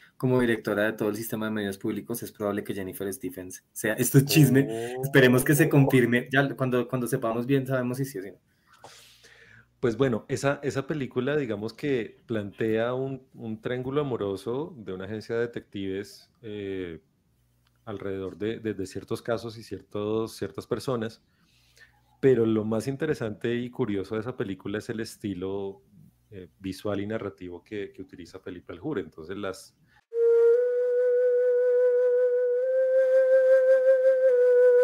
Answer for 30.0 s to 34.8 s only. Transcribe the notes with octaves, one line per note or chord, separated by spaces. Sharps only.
A#4
B4
C5
B4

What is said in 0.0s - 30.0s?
como directora de todo el sistema de medios públicos. Es probable que Jennifer Stephens sea. Esto es chisme. Esperemos que se confirme. Ya cuando, cuando sepamos bien, sabemos si sí o si no. Pues bueno, esa, esa película, digamos que plantea un, un triángulo amoroso de una agencia de detectives eh, alrededor de, de, ciertos casos y ciertos, ciertas personas pero lo más interesante y curioso de esa película es el estilo eh, visual y narrativo que, utiliza Felipe Aljure. Entonces, las,